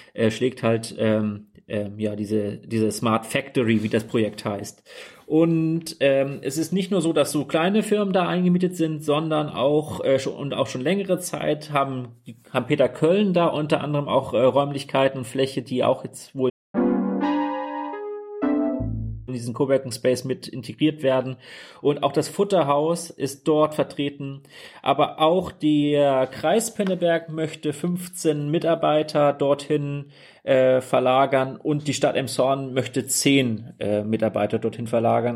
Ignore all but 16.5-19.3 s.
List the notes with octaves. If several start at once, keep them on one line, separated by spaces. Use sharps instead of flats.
G3 A#3 B3 C#4 F4 B4
D4 C5 G#5 A#5 B5
G#4
B3 C4 D4 A4 E5
A1 A2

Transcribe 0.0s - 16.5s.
äh, schlägt halt ähm, äh, ja diese diese Smart Factory, wie das Projekt heißt. Und ähm, es ist nicht nur so, dass so kleine Firmen da eingemietet sind, sondern auch äh, schon, und auch schon längere Zeit haben, haben Peter Köln da unter anderem auch äh, Räumlichkeiten und Fläche, die auch jetzt wohl